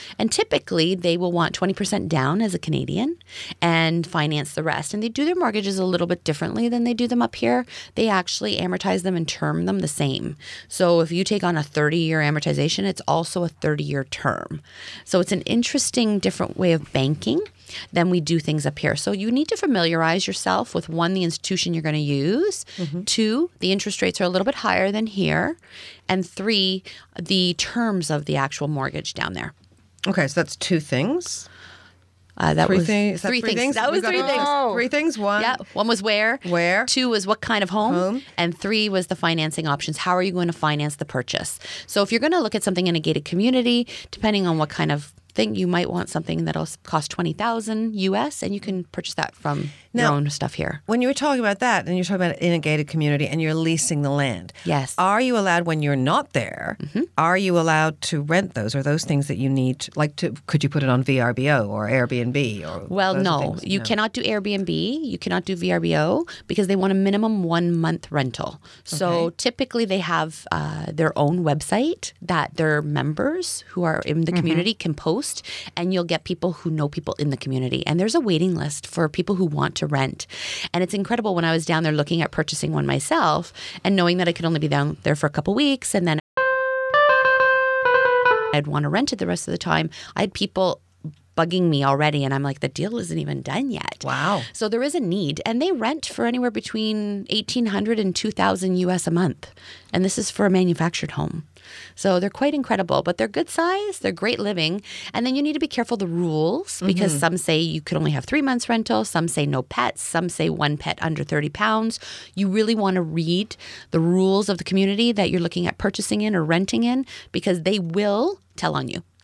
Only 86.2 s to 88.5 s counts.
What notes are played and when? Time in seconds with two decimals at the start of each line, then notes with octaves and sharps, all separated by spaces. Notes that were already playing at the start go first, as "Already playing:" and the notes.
86.37 C5
86.94 D5
87.09 C5
87.25 C5
87.40 C5
87.85 B4
87.94 C5
88.05 B4
88.25 B4
88.31 A4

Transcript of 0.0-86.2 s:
And typically they will want 20% down as a Canadian and finance the rest. And they do their mortgages a little bit differently than they do them up here. They actually amortize them and term them the same. So if you take on a 30 year amortization, it's also a 30 year term. So it's an interesting, different way of banking than we do things up here. So you need to familiarize yourself with one, the institution you're going to use, mm-hmm. two, the interest rates are a little bit higher than here, and three, the terms of the actual mortgage down there. Okay, so that's two things. Uh, that three was things. is that three, things. That was three those. things. Three things. One. Yeah, one was where. Where? Two was what kind of home. Home. And three was the financing options. How are you going to finance the purchase? So if you're going to look at something in a gated community, depending on what kind of thing, you might want something that'll cost twenty thousand US, and you can purchase that from Now- your own stuff here. When you were talking about that, and you're talking about in a gated community, and you're leasing the land. Yes. Are you allowed when you're not there? Are you allowed to rent those? Or those things that you need? Like, to could you put it on VRBO or Airbnb or? Well, no, you cannot do Airbnb. You cannot do VRBO because they want a minimum one month rental. So typically, they have uh, their own website that their members who are in the community can post, and you'll get people who know people in the community. And there's a waiting list for people who want to rent. And it's incredible when I was down there looking at purchasing one myself and knowing that I could only be down there for a couple weeks and then